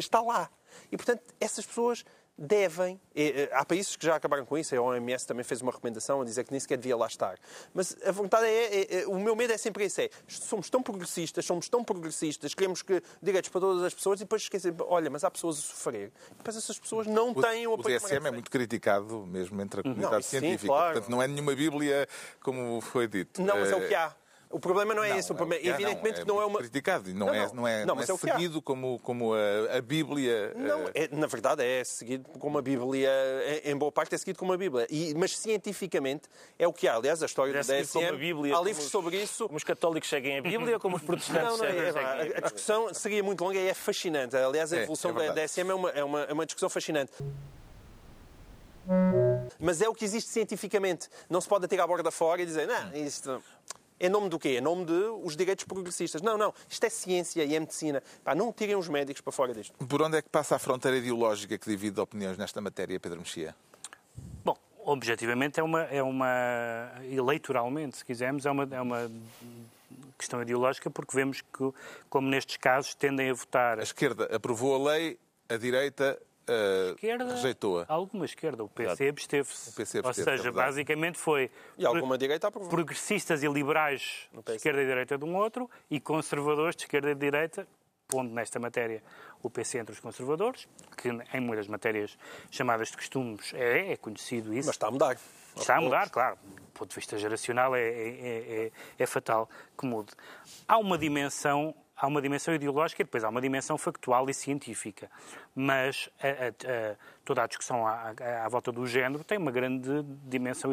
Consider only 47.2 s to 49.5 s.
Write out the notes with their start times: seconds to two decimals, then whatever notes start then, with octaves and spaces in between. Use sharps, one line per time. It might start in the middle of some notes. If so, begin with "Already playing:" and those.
Already playing: C#3
48.88 F#3
49.12 B2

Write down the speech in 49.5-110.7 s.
Mas é o que existe cientificamente. Não se pode tirar a borda fora e dizer, não, isto. Em nome do quê? Em nome de os direitos progressistas. Não, não. Isto é ciência e é medicina. Pá, não tirem os médicos para fora disto. Por onde é que passa a fronteira ideológica que divide opiniões nesta matéria, Pedro Mexia? Bom, objetivamente é uma, é uma eleitoralmente, se quisermos, é uma, é uma questão ideológica porque vemos que, como nestes casos, tendem a votar... A esquerda aprovou a lei, a direita uh, rejeitou-a. Alguma esquerda, o PC absteve-se. Absteve, Ou seja, é basicamente foi e alguma direita aprovou. progressistas e liberais de esquerda e direita de um outro e conservadores de esquerda e direita, pondo nesta matéria o PC entre os conservadores, que em muitas matérias chamadas de costumes é, é conhecido isso. Mas está a mudar. Está a mudar, claro. Do ponto de vista geracional é, é, é, é fatal que mude. Há uma dimensão há uma dimensão ideológica e depois há uma dimensão factual e científica. Mas a, a, a, toda a discussão à, volta do género tem uma grande dimensão